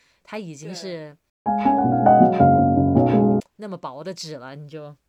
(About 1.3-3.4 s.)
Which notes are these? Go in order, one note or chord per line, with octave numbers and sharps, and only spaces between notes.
G#3 F5 G#5
C#4 G#5
F#5
B1
F5
G#3 D#5 F#5
F#3 F5
F#1 F5
F#1
F#1
B1
G#3